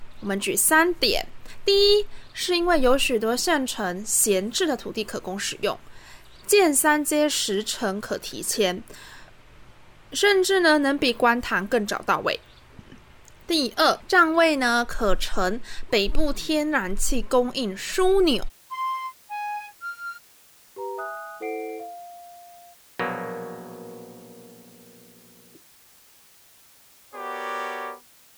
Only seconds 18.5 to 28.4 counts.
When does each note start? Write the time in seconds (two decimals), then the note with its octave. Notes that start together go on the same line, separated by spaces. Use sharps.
18.70 C6
19.28 G#5
19.82 F6
20.76 G4 B4 A#5
20.98 E5 G#5 D#6 F#6
21.40 E4 A4 C5 F#5 C7 D7
21.80 F5
22.99 A#1 B2 F#3 A#3
27.14 B3 F#4 G4 A#4 C#5 D5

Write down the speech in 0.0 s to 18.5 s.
我们举三点。第一，是因为有许多县城闲置的土地可供使用，建三接时程可提前，甚至呢能比观塘更早到位。第二，站位呢可成北部天然气供应枢纽。